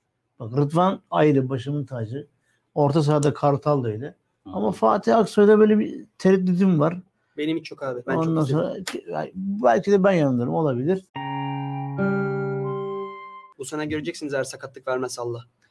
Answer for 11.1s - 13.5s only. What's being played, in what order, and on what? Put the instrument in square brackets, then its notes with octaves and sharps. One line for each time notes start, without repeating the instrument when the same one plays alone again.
[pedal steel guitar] C#3 A#5 [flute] G5
[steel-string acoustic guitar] G3 [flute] F6
[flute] C6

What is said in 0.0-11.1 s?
Bak Rıdvan ayrı başımın tacı. Orta sahada Kartal da öyle. Ama Fatih Aksoy'da böyle bir tereddütüm var. Benim hiç yok abi. Ben Ondan çok sonra belki de ben yanılırım olabilir.